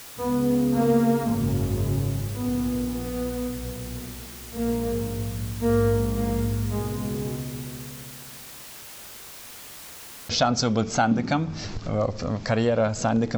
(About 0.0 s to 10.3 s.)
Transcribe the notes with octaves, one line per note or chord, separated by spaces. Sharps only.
C#2 C#3 B3
A#3
G#1 F#2 C#3
A#1 A#2 B3
B3
B1 A#2
A#1 G#2 A#3
A#1 G#2 A#3
A#3
C#2 B2 G#3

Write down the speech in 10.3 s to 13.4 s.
шанс его быть сандиком. Карьера сандика